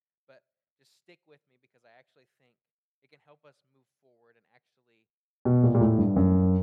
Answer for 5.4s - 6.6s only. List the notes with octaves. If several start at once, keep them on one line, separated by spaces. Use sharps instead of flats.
B2
A#2
A#2
A2
G2
F#2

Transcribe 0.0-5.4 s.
but just stick with me because I actually think it can help us move forward and actually